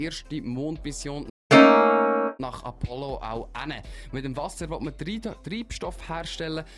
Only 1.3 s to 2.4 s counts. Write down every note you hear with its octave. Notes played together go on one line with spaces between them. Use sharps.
A3 A#3 C#4 D#4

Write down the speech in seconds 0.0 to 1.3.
erste Mondmission